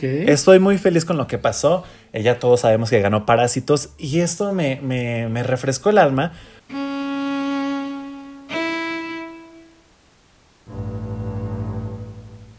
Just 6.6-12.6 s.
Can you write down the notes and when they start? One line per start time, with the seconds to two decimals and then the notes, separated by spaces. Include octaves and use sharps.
6.71 C#4
8.50 E4
10.68 A1 G2